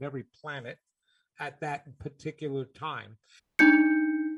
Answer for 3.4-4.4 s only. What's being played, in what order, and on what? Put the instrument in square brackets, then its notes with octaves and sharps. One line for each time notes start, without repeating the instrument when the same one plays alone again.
[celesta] D4 D#4 G6 C#7